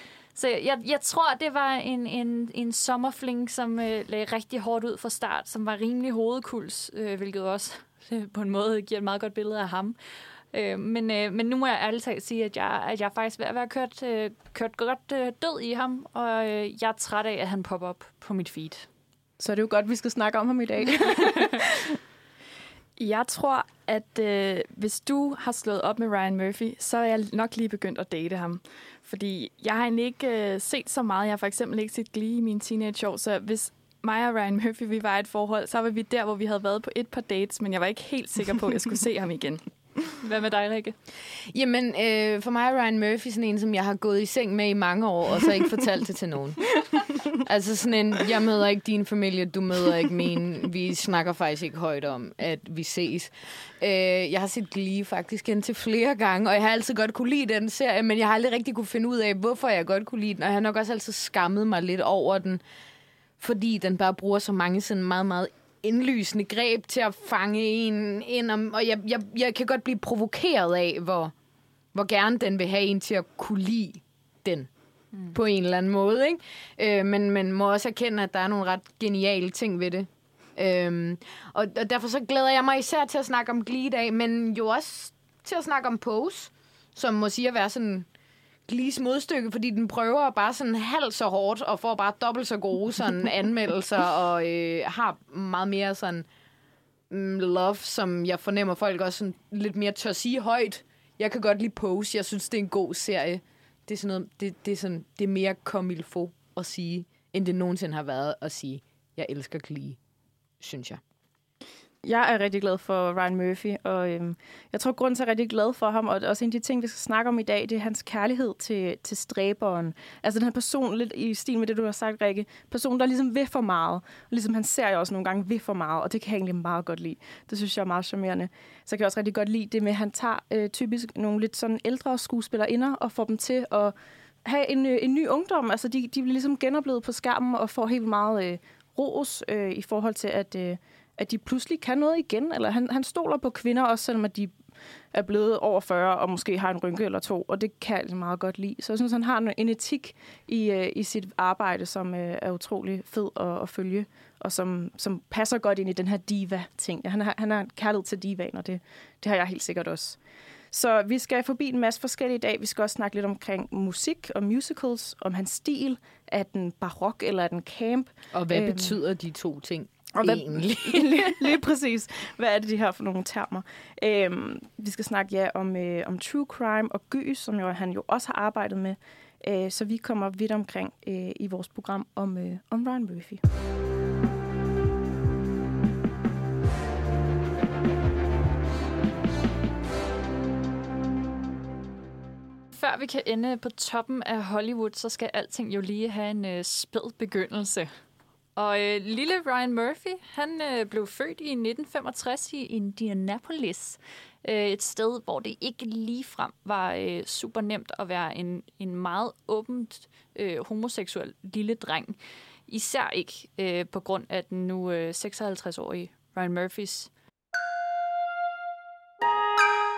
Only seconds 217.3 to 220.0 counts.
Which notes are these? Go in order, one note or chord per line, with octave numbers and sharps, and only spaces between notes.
F5 F#6
G#4 A#5
D#6 G6 D7